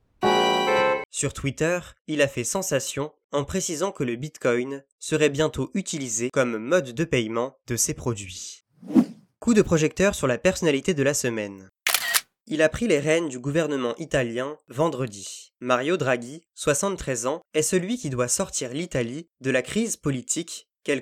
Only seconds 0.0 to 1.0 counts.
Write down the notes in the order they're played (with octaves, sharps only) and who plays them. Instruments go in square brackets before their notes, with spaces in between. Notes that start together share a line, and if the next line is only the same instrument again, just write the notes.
[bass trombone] A#1 [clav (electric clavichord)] G#3 F#4 [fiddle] G5 B5
[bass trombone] C#2 [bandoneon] A4 C5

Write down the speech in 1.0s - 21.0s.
Sur Twitter, il a fait sensation en précisant que le Bitcoin serait bientôt utilisé comme mode de paiement de ses produits. Coup de projecteur sur la personnalité de la semaine. Il a pris les rênes du gouvernement italien vendredi. Mario Draghi, 73 ans, est celui qui doit sortir l'Italie de la crise politique qu'elle